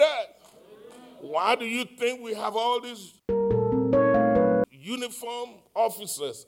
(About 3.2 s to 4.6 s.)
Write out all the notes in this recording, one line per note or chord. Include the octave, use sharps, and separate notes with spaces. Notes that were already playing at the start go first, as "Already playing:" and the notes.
G3 A#4
A#2 A4
C4
D#4 C#5
A3 F5
F#3 B4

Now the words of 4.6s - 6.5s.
uniform officers